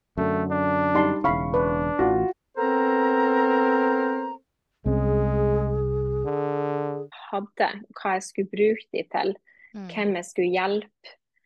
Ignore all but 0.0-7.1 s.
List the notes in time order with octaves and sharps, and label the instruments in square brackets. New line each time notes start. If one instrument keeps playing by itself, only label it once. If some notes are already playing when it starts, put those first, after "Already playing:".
[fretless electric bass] F#2 D3 [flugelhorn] A3
[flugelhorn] D4
[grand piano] G3 A5 [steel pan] D#4 C6
[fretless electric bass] E1 C#3 [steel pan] E4 F5 B5 [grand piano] C#6
[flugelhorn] D4 [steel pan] B4
[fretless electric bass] A1 E3 [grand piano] F4 F#4
[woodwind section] B3 C4 A4 A#4 C5 A#5
[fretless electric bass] C2 C4 C#4 [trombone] G#3 [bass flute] G#4
[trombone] D3